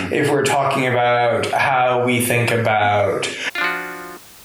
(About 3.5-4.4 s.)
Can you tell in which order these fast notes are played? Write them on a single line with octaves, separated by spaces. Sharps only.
F4 D4 F3 F#4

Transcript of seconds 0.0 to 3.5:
if we're talking about how we think about